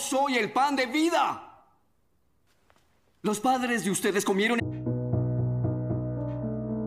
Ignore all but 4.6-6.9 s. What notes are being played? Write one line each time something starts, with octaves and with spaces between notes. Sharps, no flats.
B1
B2
B1
B1
B1
B1
D4
A3
A3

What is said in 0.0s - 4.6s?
soy el pan de vida. Los padres de ustedes comieron